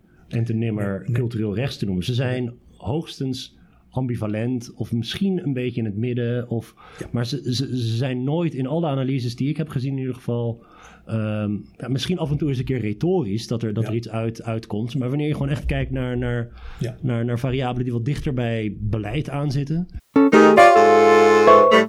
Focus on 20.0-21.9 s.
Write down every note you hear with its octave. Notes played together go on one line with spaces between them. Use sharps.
C#4 A4
D#3 A3 D#4 G4 G#4
F4 G4 C#5 D5 F5
G#2 F4 A4
B4 C5 E5 C#6
A2 G3 A3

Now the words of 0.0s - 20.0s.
en te nimmer nee, nee. cultureel rechts te noemen. Ze zijn hoogstens ambivalent of misschien een beetje in het midden. Of, ja. Maar ze, ze, ze, zijn nooit in al de analyses die ik heb gezien in ieder geval... Um, ja, misschien af en toe eens een keer retorisch dat er, dat Ja. er iets uit, uitkomt. Maar wanneer je gewoon echt kijkt naar, naar, naar, naar variabelen die wat dichter bij beleid aanzitten...